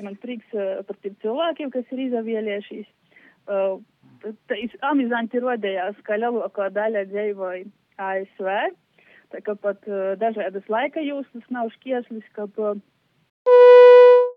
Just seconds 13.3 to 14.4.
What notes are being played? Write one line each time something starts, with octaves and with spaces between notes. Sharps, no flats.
B4